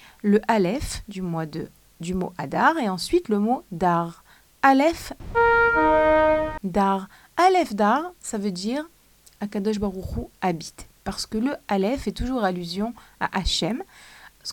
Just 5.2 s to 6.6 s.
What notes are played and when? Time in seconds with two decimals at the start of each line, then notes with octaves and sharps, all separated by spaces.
5.36 A#4
5.77 D#4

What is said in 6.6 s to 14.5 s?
Dar. Aleph, Dar, ça veut dire Akadosh Baruchou habite. Parce que le Aleph est toujours allusion à Hachem, ce